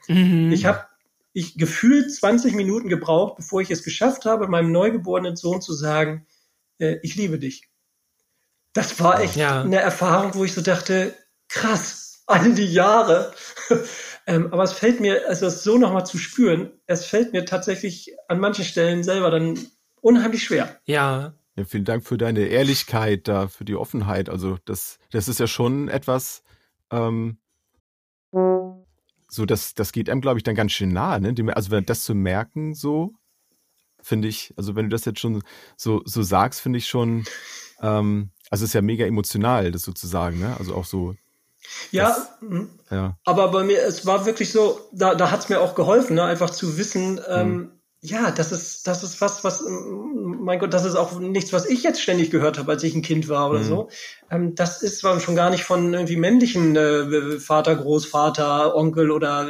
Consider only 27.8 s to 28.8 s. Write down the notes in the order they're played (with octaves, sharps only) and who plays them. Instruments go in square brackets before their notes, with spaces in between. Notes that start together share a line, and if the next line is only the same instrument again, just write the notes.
[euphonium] F#3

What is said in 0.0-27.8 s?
Mhm. Ich habe ich gefühlt 20 Minuten gebraucht, bevor ich es geschafft habe, meinem neugeborenen Sohn zu sagen, äh, ich liebe dich. Das war echt ja. eine Erfahrung, wo ich so dachte, krass, all die Jahre ähm, aber es fällt mir, also es so nochmal zu spüren, es fällt mir tatsächlich an manchen Stellen selber dann unheimlich schwer. Ja, Ja, vielen Dank für deine Ehrlichkeit da, für die Offenheit. Also das, das ist ja schon etwas, ähm,